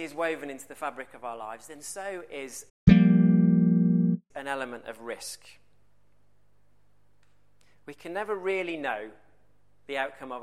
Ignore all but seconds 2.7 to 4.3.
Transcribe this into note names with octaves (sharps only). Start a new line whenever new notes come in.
F3 G3 A#3